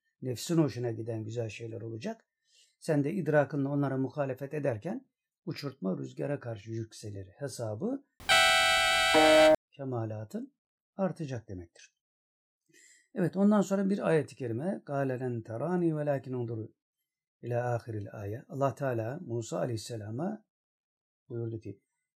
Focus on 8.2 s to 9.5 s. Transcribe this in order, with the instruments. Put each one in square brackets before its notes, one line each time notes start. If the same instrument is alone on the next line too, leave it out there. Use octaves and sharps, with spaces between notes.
[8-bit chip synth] E5 F#5 G5
[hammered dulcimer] D#3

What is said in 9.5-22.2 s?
kemalatın artacak demektir. Evet ondan sonra bir ayet-i kerime galelen terani ve lakin unduru ila ahiril ayet. Allah Teala Musa Aleyhisselam'a buyurdu ki